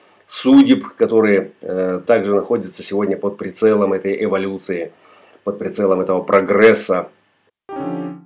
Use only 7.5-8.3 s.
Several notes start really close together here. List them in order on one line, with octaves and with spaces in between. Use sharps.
G4 D#4 C#4 D3 F3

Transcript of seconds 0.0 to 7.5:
судеб, которые также находятся сегодня под прицелом этой эволюции– под прицелом этого прогресса.